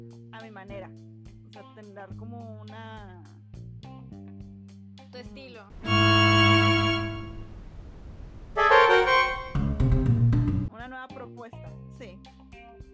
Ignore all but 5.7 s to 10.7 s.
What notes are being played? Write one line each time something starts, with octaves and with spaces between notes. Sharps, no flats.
G#2 A3 E4 C#6 F6
G#4 A4 D5 E5
A4 A#4 C5 C#5 G5 A5
F#4 A#4 F#5 G5
C5 G5 C#6
C#2
C3
C3
A#2
D4
F#2